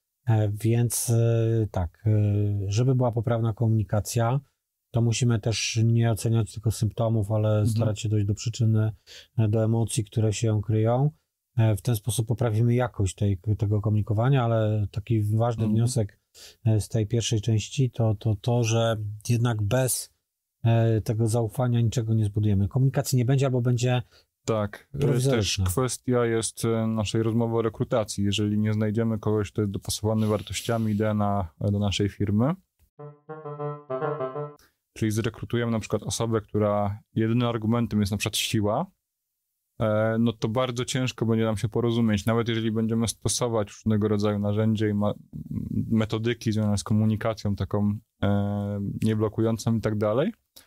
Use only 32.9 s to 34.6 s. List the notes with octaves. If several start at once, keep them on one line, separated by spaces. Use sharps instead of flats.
D3
D#3
D3
D3
C3
D#3
D3
C3
D3